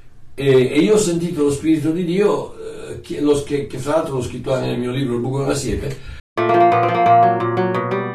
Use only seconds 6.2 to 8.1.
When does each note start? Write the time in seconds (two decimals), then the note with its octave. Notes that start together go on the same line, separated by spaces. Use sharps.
6.37 A#2 A3
6.49 F3 A#3
6.60 A#3
6.72 A#2 B3
6.83 C4
6.88 F3
6.94 A#3
7.06 A#2 A#3
7.23 F#3
7.40 A#2
7.57 F#3
7.74 B2
7.91 G3